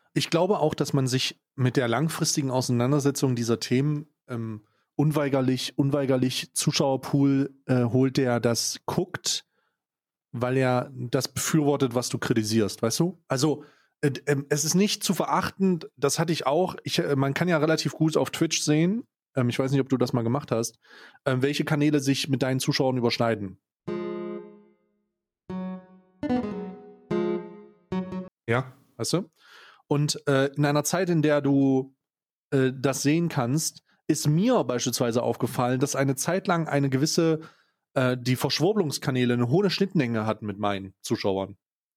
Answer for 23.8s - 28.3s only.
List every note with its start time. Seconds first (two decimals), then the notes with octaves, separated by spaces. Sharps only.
23.88 F3 G#3
25.50 F#3
26.23 D4
26.30 B3
26.36 A#3
26.43 G#3
26.51 F#3
27.11 F3 G#3
27.92 F#3
28.12 F#3